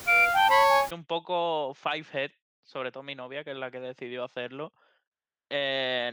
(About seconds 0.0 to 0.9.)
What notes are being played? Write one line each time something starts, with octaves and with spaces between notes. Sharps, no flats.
B4 F5 D7
G5 A5
C#5 B5
G#5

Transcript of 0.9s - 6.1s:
un poco Fivehead, sobre todo mi novia, que es la que decidió hacerlo. eh,